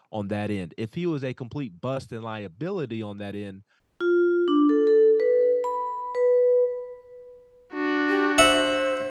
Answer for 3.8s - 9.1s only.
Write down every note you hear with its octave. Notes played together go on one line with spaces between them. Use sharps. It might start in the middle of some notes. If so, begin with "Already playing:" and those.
F4
D4
A4
A4
B4
B5
B4
D4 F#4
G4
C5 E5 F#5